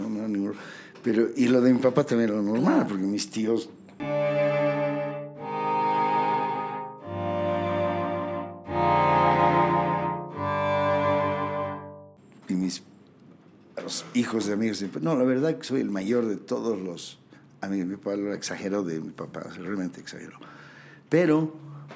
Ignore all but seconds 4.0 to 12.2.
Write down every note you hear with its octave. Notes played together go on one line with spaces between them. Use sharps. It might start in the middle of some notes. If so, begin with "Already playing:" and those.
Already playing: D3 G#3 D4
C3 D#3 G#3 D#4
G2 F3 A#3 D4
F2 D3 F3 G#3 D#4
G2 D3 G3 D4